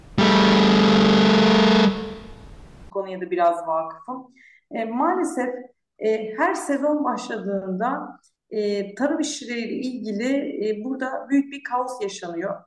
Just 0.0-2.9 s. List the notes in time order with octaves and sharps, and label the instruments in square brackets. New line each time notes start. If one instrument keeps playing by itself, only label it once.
[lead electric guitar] G3 A3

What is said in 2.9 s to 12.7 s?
konuya da biraz vakıfım. E, maalesef e, her sezon başladığında e, tarım işçileriyle ilgili e, burada büyük bir kaos yaşanıyor.